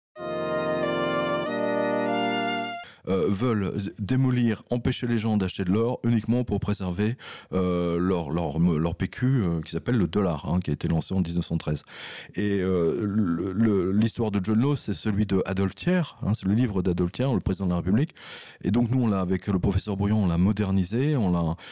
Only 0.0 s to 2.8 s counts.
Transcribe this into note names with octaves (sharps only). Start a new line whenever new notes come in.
F2 C3 D#3 A#3 F4 D#5
D5
A#2 G3 A#3 D4 D#5
F5